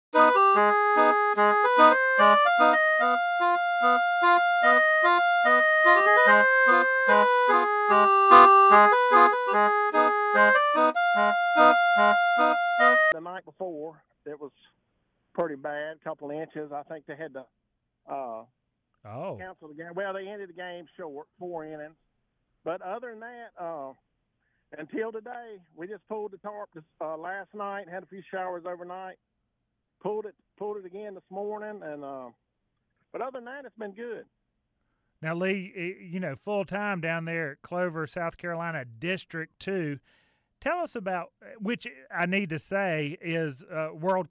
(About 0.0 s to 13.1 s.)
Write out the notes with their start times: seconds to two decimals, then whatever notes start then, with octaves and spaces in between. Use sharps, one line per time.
0.14 B3 D#4 B4
0.35 G4
0.55 G#3 G#4
0.96 B3 D#4
1.36 G#3 G#4
1.64 B4
1.78 B3 D#4
1.91 C5
2.18 G#3 D5
2.46 F5
2.59 B3 D#4
2.73 D#5
3.00 B3 F5
3.41 F4
3.82 B3
4.23 F4
4.63 B3 D#5
5.03 F4 F5
5.45 B3 D#5
5.85 F4
5.95 G4
6.06 G#4
6.16 B4
6.27 G#3 C5
6.67 B3 F4
7.08 G#3 B4
7.49 B3 F4 G#4
7.89 G#3 G4
8.31 B3 F4
8.71 G#3 G#4
8.92 B4
9.11 B3 F4 G#4
9.32 B4
9.47 G4
9.52 G#3 G#4
9.93 B3 D#4 G#4
10.35 G#3 C5
10.54 D5
10.75 B3 D#4
10.95 F5
11.16 G#3
11.56 B3 D#4
11.97 G#3
12.38 B3 D#4
12.79 B3 D#5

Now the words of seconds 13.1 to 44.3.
the night before. It was pretty bad, a couple of inches. I think they had to uh, oh. cancel the game. Well, they ended the game short, four innings. But other than that, uh, until today, we just pulled the tarp this, uh, last night. Had a few showers overnight. Pulled it, pulled it again this morning, and uh, but other than that, it's been good. Now, Lee, you know, full time down there at Clover, South Carolina, District Two. Tell us about which I need to say is uh, world